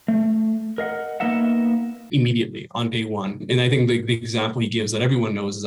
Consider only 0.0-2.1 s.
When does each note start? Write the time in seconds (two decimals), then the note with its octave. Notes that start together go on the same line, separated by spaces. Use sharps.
0.08 A3
0.78 A#4 D#5 F5 F#5
1.20 A#3 B3 D#4 A#4 E5 F#5